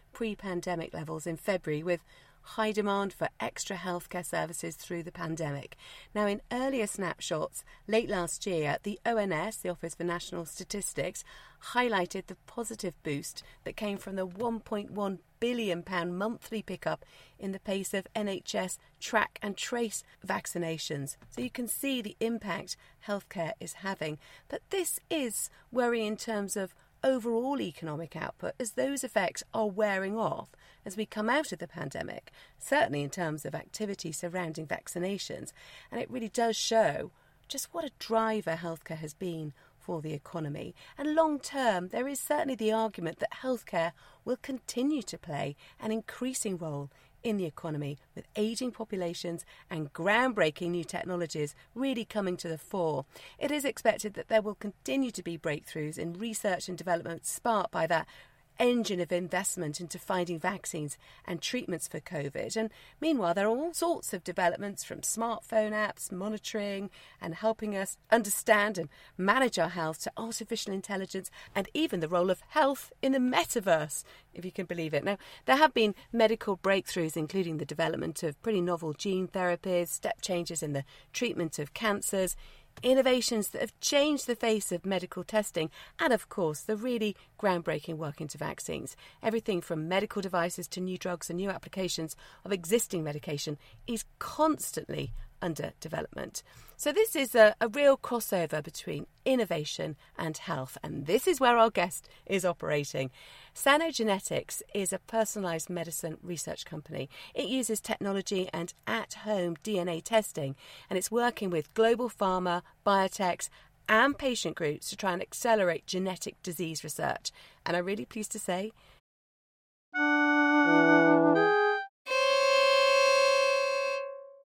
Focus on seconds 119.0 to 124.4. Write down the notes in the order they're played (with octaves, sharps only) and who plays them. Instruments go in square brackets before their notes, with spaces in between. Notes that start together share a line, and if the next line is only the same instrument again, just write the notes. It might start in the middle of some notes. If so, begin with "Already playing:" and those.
[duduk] D4 [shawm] F#5
[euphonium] E3
[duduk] G#4 [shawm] G5
[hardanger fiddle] C5 C#5